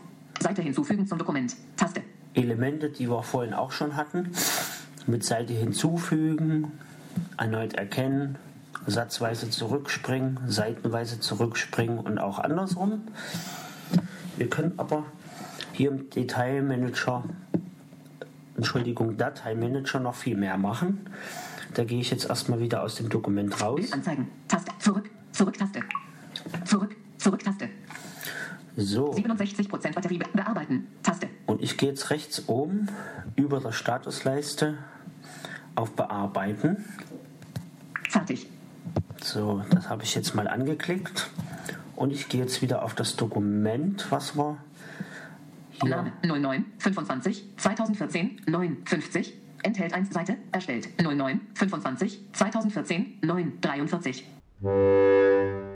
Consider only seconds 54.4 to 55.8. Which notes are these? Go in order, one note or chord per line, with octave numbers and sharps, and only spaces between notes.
G2